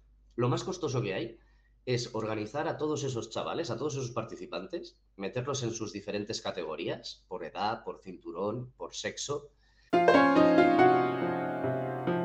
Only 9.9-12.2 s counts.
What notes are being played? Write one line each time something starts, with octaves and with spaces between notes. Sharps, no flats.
F3 F4 F5
C5
C#4 C#5
F3 D#4 D#5
F4 F5
C3 F#4 F#5
F3
C3
F3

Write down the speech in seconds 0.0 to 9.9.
lo más costoso que hay es organizar a todos esos chavales, a todos esos participantes, meterlos en sus diferentes categorías, por edad, por cinturón, por sexo,